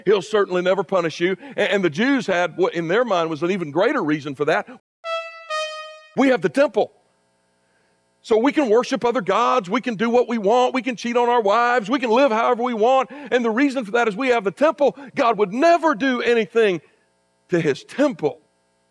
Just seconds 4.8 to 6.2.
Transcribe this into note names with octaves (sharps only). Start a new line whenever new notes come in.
E5
D#5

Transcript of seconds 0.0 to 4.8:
He'll certainly never punish you. And the Jews had what in their mind was an even greater reason for that.